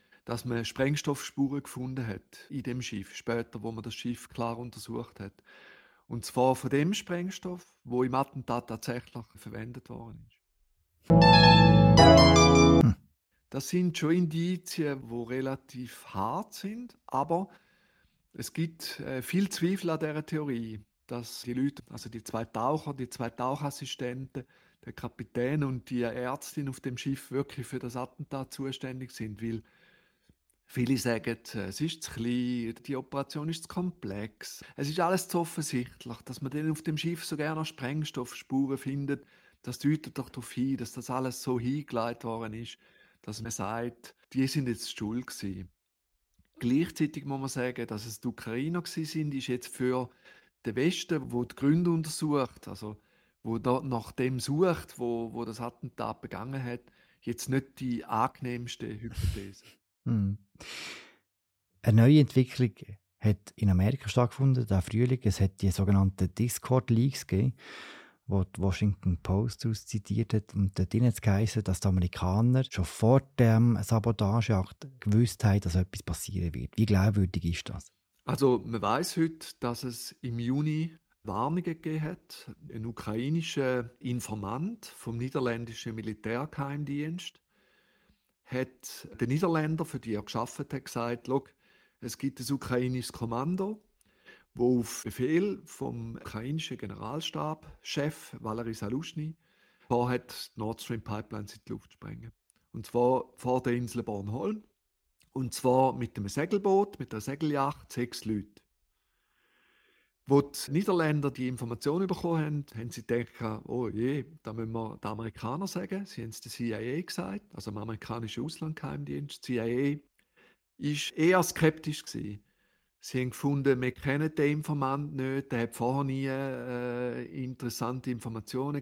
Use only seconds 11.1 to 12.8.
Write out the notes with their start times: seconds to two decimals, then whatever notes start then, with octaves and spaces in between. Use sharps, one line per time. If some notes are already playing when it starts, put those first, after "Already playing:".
Already playing: B1 A2 E3
11.22 A5
11.33 G#5
11.43 A5
11.97 E2 C#3 E3 B5
12.17 C6
12.36 D6
12.55 D6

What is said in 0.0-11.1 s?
dass man Sprengstoffspuren gefunden hat in dem Schiff, später, wo man das Schiff klar untersucht hat. Und zwar von dem Sprengstoff, wo im Attentat tatsächlich verwendet worden ist.